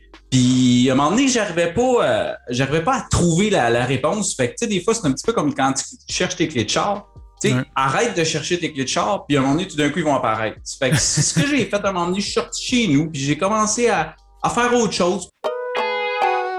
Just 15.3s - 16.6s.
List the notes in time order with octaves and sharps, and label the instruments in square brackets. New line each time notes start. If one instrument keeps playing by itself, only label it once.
[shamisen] A#4 D#5 [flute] B4
[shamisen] A3 C5 A5 [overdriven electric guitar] G#4
[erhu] F#4 [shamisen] G5 A5